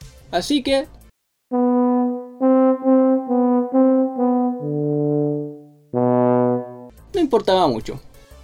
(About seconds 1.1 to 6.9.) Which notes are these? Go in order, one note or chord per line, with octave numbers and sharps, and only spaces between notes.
B3
C4
C4
B3
C4
B3
D3
B2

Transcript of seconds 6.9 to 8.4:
no importaba mucho.